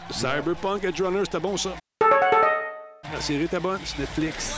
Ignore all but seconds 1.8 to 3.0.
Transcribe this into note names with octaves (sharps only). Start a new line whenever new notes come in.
A4
C#5
F#5
A4
D#5